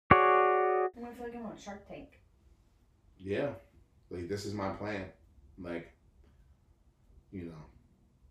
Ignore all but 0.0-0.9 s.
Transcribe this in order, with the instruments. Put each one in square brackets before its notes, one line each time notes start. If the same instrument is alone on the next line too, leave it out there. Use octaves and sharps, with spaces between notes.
[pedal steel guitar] F#4 G#4 C#5 D5